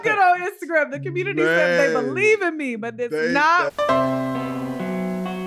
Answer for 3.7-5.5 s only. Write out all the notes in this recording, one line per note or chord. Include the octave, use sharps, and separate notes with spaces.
D5
C3 C5 E5
B3
F#3
F#4